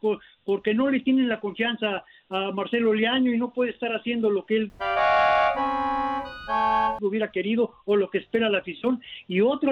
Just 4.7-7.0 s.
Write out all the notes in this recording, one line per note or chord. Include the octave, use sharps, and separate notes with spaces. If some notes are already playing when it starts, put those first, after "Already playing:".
G4 D5 F5 B5 G6
C#5 D#5 F5 F#5 G#5 D6
C4 C#4 G#5 B5
D#6 F#6
A3 C#5 G#5 G6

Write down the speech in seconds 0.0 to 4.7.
por- porque no le tienen la confianza a Marcelo Leaño y no puede estar haciendo lo que él